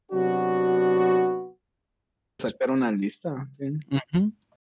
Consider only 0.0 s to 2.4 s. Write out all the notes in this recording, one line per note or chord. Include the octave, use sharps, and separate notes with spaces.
C3 F#3 B3 D4 F#4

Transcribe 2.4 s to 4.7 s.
sacar una lista. sí. Ujú.